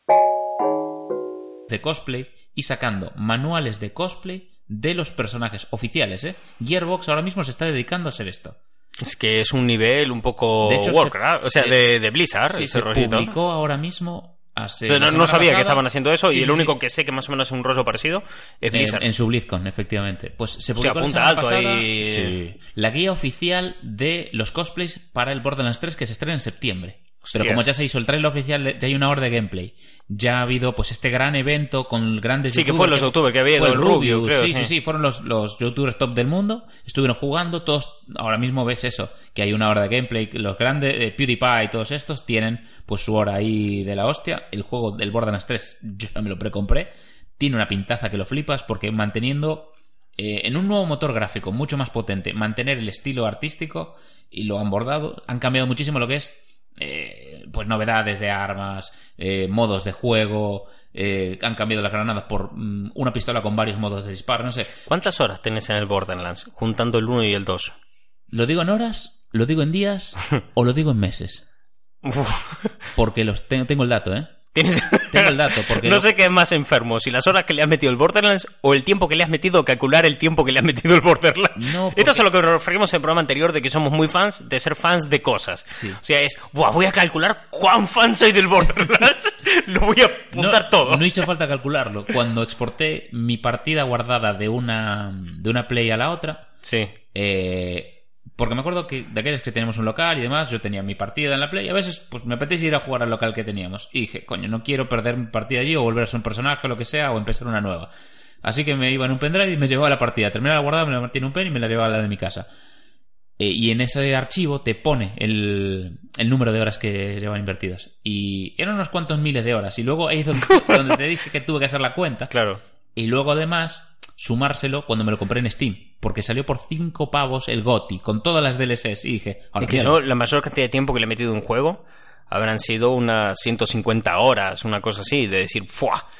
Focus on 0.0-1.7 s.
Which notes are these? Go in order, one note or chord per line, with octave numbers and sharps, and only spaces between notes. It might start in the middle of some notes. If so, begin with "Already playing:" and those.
F#4 C#5 D#5 G#5
D#4 G#4 C#5 F#5 B5
F#4 B4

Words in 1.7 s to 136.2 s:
de cosplay y sacando manuales de cosplay de los personajes oficiales, ¿eh? Gearbox ahora mismo se está dedicando a hacer esto. Es que es un nivel un poco De hecho, Warcraft, se- o sea, se- de, de Blizzard, Sí, ese se rollito. publicó ahora mismo hace Pero la no, no sabía que estaban haciendo eso Sí, y el sí, único que sé que más o menos es un rollo parecido es En, Blizzard. en su BlizzCon, efectivamente. Pues se Se publicó la apunta semana alto pasada, ahí. la guía oficial de los cosplays para el Borderlands 3 que se estrena en septiembre. Pero como ya se hizo el trailer oficial, ya hay una hora de gameplay. Ya ha habido pues este gran evento con grandes Sí, que fue los youtubers que había el Rubio, creo, sí, sí, sí. fueron los, los youtubers top del mundo. Estuvieron jugando, todos, ahora mismo ves eso, que hay una hora de gameplay. Los grandes, eh, PewDiePie y todos estos tienen pues su hora ahí de la hostia. El juego del Borderlands 3, yo ya me lo precompré. Tiene una pintaza que lo flipas porque manteniendo eh, en un nuevo motor gráfico mucho más potente, mantener el estilo artístico y lo han bordado. Han cambiado muchísimo lo que es eh, pues novedades de armas, eh, modos de juego, eh, han cambiado las granadas por mm, una pistola con varios modos de disparo, no sé. ¿Cuántas horas tenés en el Borderlands? Juntando el 1 y el 2. ¿Lo digo en horas? ¿Lo digo en días? ¿O lo digo en meses? Porque los tengo, tengo el dato, ¿eh? Tienes... Tengo el dato, porque no lo- sé qué es más enfermo, si las horas que le has metido el Borderlands o el tiempo que le has metido, calcular el tiempo que le has metido el Borderlands. No, Esto es a lo que nos referimos en el programa anterior de que somos muy fans de ser fans de cosas. Sí. O sea, es, "Buah, voy a calcular cuán fan soy del Borderlands. Lo voy a apuntar no, todo. No hizo falta calcularlo. Cuando exporté mi partida guardada de una, de una play a la otra, Sí. Eh, porque me acuerdo que de aquellos que teníamos un local y demás, yo tenía mi partida en la Play y a veces pues me apetece ir a jugar al local que teníamos. Y dije, coño, no quiero perder mi partida allí o volver a ser un personaje o lo que sea o empezar una nueva. Así que me iba en un pendrive y me llevaba la partida. Terminaba la guardada, me la metí en un pen y me la llevaba a la de mi casa. Eh, y en ese archivo te pone el, el número de horas que llevan invertidas. Y eran unos cuantos miles de horas. Y luego ahí es donde, donde te dije que tuve que hacer la cuenta. Claro. Y luego además sumárselo cuando me lo compré en Steam, porque salió por 5 pavos el GOTI con todas las DLCs y dije, ahora Es que la mayor cantidad de tiempo que le he metido en un juego habrán sido unas 150 horas, una cosa así, de decir, ¡fua!